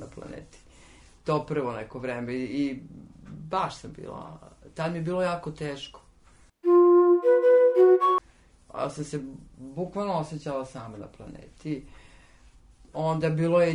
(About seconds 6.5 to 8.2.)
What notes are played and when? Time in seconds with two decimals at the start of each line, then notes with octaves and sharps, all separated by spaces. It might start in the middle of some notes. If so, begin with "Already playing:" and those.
6.64 F4
7.23 B4
7.42 B4
7.76 F#4
8.00 C#6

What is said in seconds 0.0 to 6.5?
na planeti. To prvo neko vreme i, i baš sam bila, tad mi je bilo jako teško.